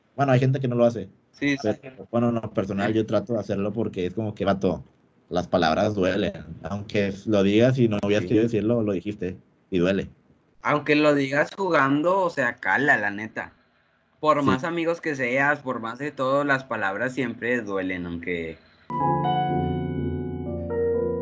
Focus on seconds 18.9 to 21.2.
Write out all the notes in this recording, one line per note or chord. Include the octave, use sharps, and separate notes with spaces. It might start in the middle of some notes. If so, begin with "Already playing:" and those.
Already playing: D3 F3 A#3 B5
D3 F3 A#3 G#5
F#5
F2 D3 F#3 B3
F2 D3 F#3 B3
F2 F3 A#3 D5
A#4
F3 A#3 B4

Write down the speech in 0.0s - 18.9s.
Bueno, hay gente que no lo hace. Sí, sí. Bueno, no, personal, yo trato de hacerlo porque es como que, vato, las palabras duelen. Aunque lo digas y no hubieras querido decirlo, lo dijiste y duele. Aunque lo digas jugando, o sea, cala, la neta. Por más amigos que seas, por más de todo, las palabras siempre duelen, aunque,